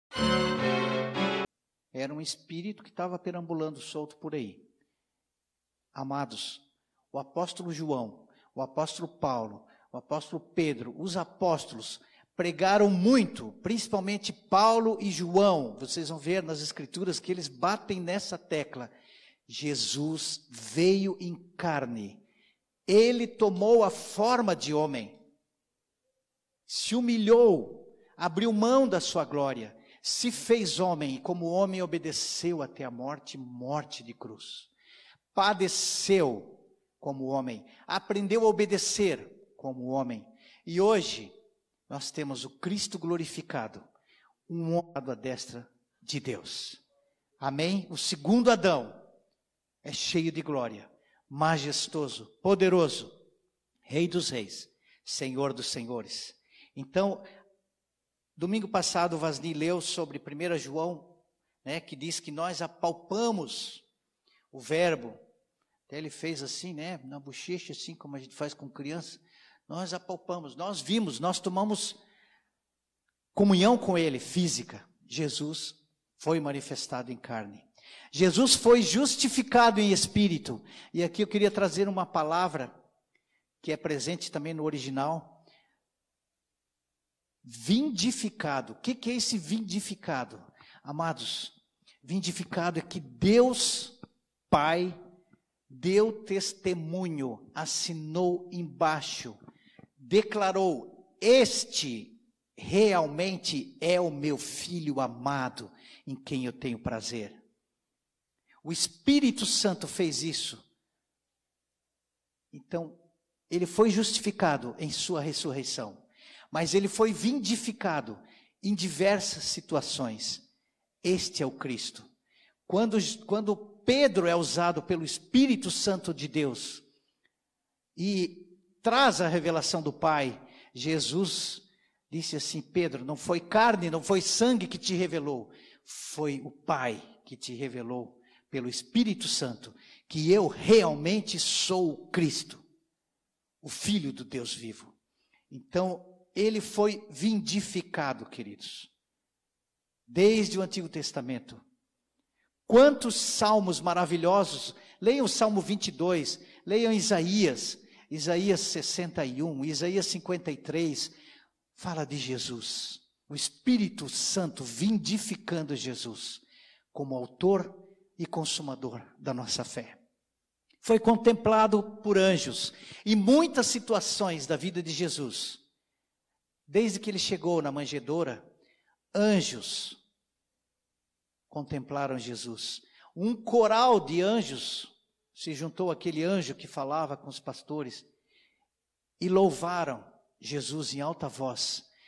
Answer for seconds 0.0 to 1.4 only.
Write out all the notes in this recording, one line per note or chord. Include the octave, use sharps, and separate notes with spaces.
D2 F#3 C5 C6 F#6
C3 A3 C#4 F#4 C5
G3 C#4 E4 F#4 G#4 A4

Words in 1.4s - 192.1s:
era um espírito que estava perambulando solto por aí. Amados, o apóstolo João, o apóstolo Paulo, o apóstolo Pedro, os apóstolos pregaram muito, principalmente Paulo e João. Vocês vão ver nas escrituras que eles batem nessa tecla. Jesus veio em carne. Ele tomou a forma de homem. Se humilhou, abriu mão da sua glória, se fez homem e como homem obedeceu até a morte, morte de cruz padeceu como homem, aprendeu a obedecer como homem. E hoje nós temos o Cristo glorificado, um homem à destra de Deus. Amém? O segundo Adão é cheio de glória, majestoso, poderoso, Rei dos reis, Senhor dos senhores. Então, domingo passado Vasni leu sobre 1 João, né, que diz que nós apalpamos o verbo. Até ele fez assim, né? Na bochecha, assim como a gente faz com criança. Nós apalpamos, nós vimos, nós tomamos comunhão com ele, física. Jesus foi manifestado em carne. Jesus foi justificado em espírito. E aqui eu queria trazer uma palavra que é presente também no original. Vindificado. O que, que é esse vindificado? Amados, vindificado é que Deus Pai deu testemunho, assinou embaixo, declarou: Este realmente é o meu filho amado, em quem eu tenho prazer. O Espírito Santo fez isso. Então, ele foi justificado em sua ressurreição, mas ele foi vindificado em diversas situações. Este é o Cristo. Quando, quando Pedro é usado pelo Espírito Santo de Deus e traz a revelação do Pai. Jesus disse assim: Pedro, não foi carne, não foi sangue que te revelou, foi o Pai que te revelou pelo Espírito Santo que eu realmente sou Cristo, o Filho do Deus vivo. Então, ele foi vindificado, queridos, desde o Antigo Testamento. Quantos salmos maravilhosos! Leiam o Salmo 22, leiam Isaías, Isaías 61, Isaías 53, fala de Jesus, o Espírito Santo vindificando Jesus como autor e consumador da nossa fé. Foi contemplado por anjos e muitas situações da vida de Jesus. Desde que ele chegou na manjedoura, anjos contemplaram Jesus. Um coral de anjos se juntou aquele anjo que falava com os pastores e louvaram Jesus em alta voz,